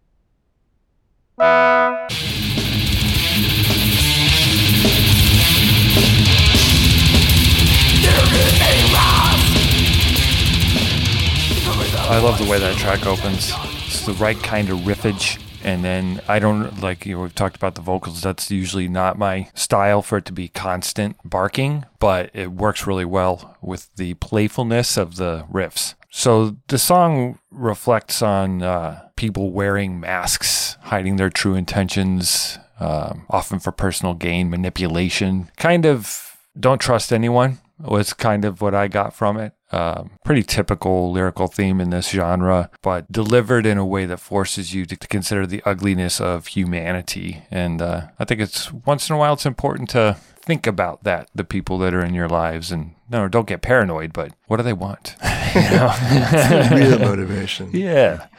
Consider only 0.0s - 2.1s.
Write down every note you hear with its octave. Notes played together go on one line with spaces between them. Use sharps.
B3 E5